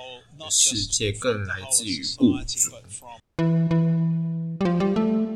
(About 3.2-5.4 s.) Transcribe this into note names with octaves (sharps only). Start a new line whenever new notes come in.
E3
E3
G3
F3
G3
A3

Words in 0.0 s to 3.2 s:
个世界，更来自于雇主